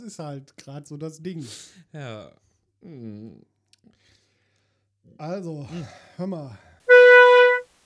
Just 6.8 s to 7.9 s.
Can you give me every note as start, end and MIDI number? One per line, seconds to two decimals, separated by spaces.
6.90 7.55 71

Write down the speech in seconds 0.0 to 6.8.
ist halt gerade so das Ding. ja. Also, hör mal.